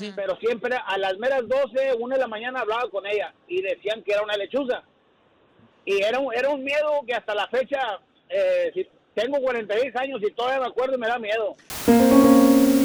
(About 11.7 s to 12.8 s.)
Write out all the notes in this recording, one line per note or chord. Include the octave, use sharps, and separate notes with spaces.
A#3
C4
C#4
A#3